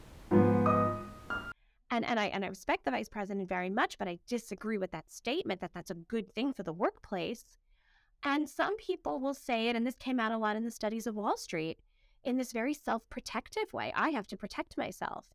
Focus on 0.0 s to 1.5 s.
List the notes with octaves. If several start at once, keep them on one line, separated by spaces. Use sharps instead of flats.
G#2 F3 B3
D#5 D#6
F6